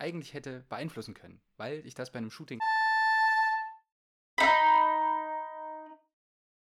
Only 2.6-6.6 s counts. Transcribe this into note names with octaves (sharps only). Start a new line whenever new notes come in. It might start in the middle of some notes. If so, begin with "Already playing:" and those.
A5
D#4 B5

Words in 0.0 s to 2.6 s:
eigentlich hätte beeinflussen können, weil ich das bei einem Shooting